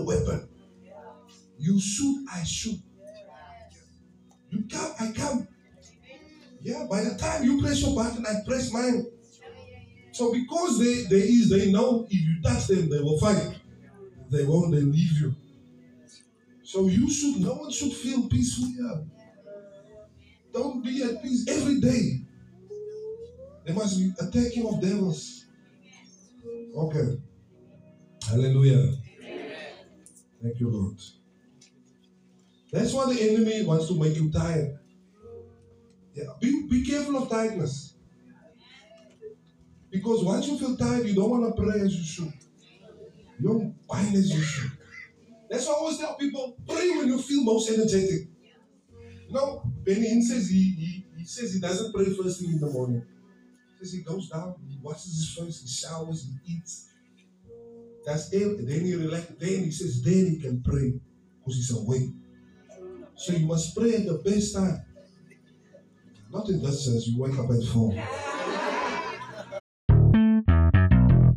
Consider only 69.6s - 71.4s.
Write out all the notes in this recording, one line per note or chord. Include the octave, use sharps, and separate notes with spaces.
D1
A3
E2
F#2
B1
E1